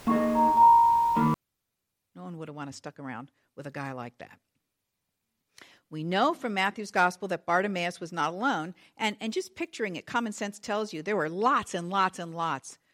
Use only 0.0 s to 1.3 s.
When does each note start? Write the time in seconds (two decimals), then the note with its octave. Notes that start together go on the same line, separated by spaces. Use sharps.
0.07 A#3 D#4 G#4 D#5 C#6
0.35 A#5
0.57 A#5
0.62 B5
1.16 D#3 A#3 B5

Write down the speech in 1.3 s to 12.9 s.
No one would have wanted to stuck around with a guy like that. We know from Matthew's gospel that Bartimaeus was not alone, and, and just picturing it, common sense tells you there were lots and lots and lots